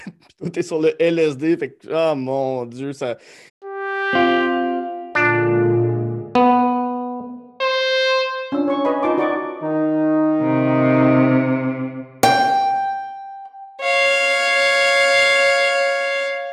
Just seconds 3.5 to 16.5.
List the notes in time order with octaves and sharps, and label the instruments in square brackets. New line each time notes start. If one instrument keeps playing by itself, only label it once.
[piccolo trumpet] G4
[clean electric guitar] C4 F4
[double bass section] A#2 D3 G#3 [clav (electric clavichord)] D4 [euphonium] F4
[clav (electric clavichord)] B3
[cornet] C5
[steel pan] C#4 D4 F4 E6
C#5 C#6
B4 C#5 D#5 G#5 B5
D#4 F4 A5 B5 C6 D6
F#4 D5 D#5 C#6 D6
[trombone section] D#3 D#4
[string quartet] C3
[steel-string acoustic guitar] G5
[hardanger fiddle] C#5 F5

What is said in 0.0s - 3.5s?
T'es sur le LSD, fait que, oh mon Dieu, ça.